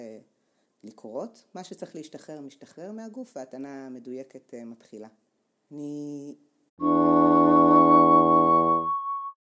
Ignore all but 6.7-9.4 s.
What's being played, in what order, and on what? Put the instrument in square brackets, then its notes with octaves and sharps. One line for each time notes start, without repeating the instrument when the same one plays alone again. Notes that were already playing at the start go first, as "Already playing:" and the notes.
[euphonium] E2 [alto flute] D4 [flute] C#6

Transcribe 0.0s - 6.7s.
uh, לקרות. מה שצריך להשתחרר משתחרר מהגוף והתנה מדויקת uh, מתחילה. אני